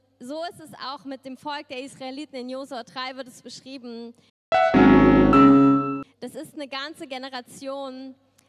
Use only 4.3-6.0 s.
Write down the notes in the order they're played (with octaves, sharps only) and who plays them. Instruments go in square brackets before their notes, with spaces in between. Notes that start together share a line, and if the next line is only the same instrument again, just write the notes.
[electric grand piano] E5 F#5
[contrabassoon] G#1 [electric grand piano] F#3 C#4
[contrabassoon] C#3 [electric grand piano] E6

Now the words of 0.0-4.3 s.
so ist es auch mit dem Volk der Israeliten in Josua 3 wird es beschrieben.